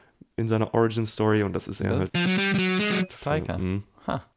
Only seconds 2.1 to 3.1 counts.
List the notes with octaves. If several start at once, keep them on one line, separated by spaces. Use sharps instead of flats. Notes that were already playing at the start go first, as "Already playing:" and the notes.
F3
F#3
G3
G3
F#3
G#3
F#3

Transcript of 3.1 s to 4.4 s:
ist Taika. Ha.